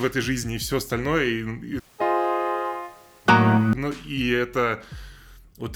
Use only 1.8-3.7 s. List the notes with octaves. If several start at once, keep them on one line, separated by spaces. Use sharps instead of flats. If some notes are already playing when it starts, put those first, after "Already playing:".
F4 G#4 C5 D#5
A2 D#3 F#3 A#3 A#5 C#6 D#6 F#6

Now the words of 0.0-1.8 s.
в этой жизни и все остальное. И, и,